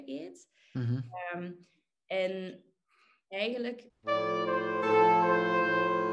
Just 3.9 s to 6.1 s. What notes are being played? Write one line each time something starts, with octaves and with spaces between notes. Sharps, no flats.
A2 F3 D5
C5
A2 F3 A4
C5
A2 F3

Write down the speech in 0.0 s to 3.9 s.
eet. Mm -hmm. um, en eigenlijk